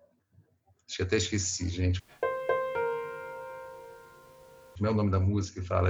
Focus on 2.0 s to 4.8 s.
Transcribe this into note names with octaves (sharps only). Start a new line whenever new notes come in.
C5
C5
A#4